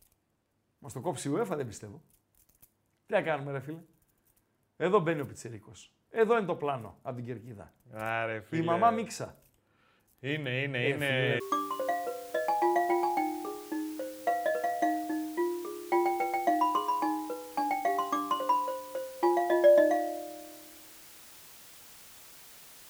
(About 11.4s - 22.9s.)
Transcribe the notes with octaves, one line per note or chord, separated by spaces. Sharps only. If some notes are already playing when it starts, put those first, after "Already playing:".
Already playing: G4
D4 D6
C6
C5
F5
B4
B4 D#5
G#5
F4 G#5
F5
F4 G5
G#5
D#4 G5
G#4
D#4
C5
B4 F5
D#5
B4
F5
D#4 F5
D#4
F4
G#4
F4 G5
G5
B4 G5
G5
D#4 F5
B5
G#4 C6
B5
D#4 G#5
B4
D4 G#5
G5
G4 F5
C6
D4 D6
C6
C5
B5
C5
C5
F4 G#5
F5
F4 D#5
D5
D#4 D#5
F5